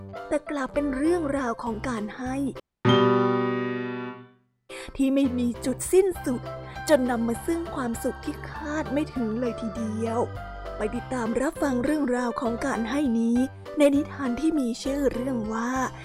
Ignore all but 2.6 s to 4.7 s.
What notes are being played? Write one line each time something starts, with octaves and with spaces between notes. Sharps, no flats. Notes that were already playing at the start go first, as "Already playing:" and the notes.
B2 G3 G7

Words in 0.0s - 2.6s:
แต่กลับเป็นเรื่องราวของการให้